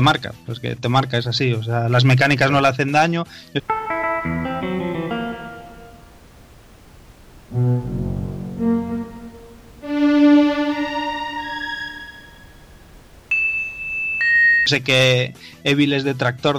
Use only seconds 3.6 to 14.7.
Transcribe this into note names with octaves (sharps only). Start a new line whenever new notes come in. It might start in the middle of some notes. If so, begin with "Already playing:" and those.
A4
E4
E4
E2
C4
F#3
F3
E3
A#3
B2
F#1
A#3
D4
A#5
G#6
E7
A#6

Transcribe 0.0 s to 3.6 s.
marca, pues que te marca, es así, o sea, las mecánicas no le hacen daño, yo